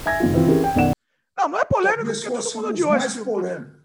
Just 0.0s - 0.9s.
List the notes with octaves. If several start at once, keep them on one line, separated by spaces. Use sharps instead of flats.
E5 G#5 G#6 A#6
F#1 D#3 F4
E3 C4 F4
E3 C4 C#4 G4 G#4 A#4
G5
B1 F#2 D#3 D5 F#5 E7